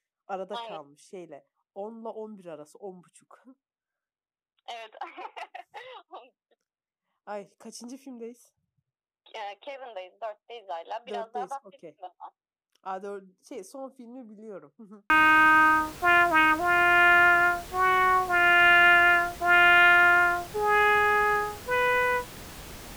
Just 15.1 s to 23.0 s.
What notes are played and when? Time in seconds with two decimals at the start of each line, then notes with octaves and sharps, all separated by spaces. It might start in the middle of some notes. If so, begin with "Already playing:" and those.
Already playing: D#4
16.02 F4
16.31 D#4
16.59 F4
17.73 F#4
18.29 F4
19.42 F4
20.55 G#4
21.68 B4